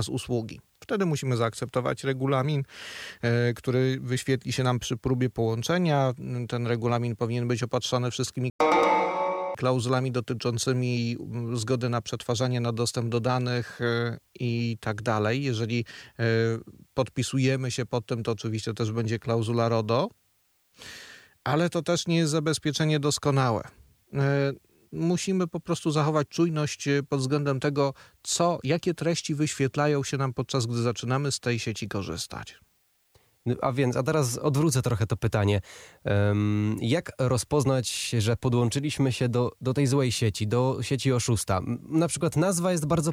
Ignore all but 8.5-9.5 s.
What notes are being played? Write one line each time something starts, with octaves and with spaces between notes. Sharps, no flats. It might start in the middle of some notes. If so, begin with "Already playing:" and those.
D#3
F3
F#3